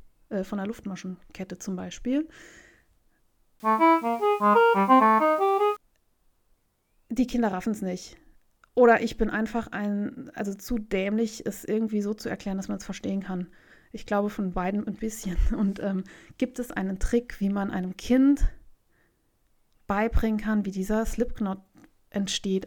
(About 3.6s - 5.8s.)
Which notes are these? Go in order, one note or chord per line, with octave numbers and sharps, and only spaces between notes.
A3
E4
A#3
G#4
G#3
A#4
G3
C4
A3
D#4
G4
G#4